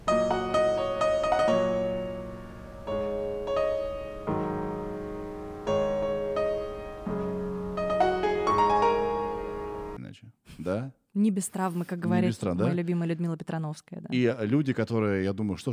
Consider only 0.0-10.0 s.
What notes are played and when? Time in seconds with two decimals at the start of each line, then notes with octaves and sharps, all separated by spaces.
0.07 A#2 F#3 D#5
0.30 F#4 F#5
0.54 D#5
0.77 C#5
1.01 D#5
1.23 D#5
1.32 F#5
1.39 D#5
1.47 A#2 F#3 C#5
2.87 G#2 G#3 C#5
3.47 C#5
3.56 D#5
4.27 G#2 D#3 F#3
5.67 G#2 D#3 G#3 C#5
6.02 C#5
6.36 D#5
7.06 F#2 C#3 G#3
7.77 D#5
7.90 D#5
8.00 F#4 F#5
8.23 G#4 G#5
8.47 G#2 G#3 C#6
8.58 A#5
8.70 G#5
8.82 A#4 A#5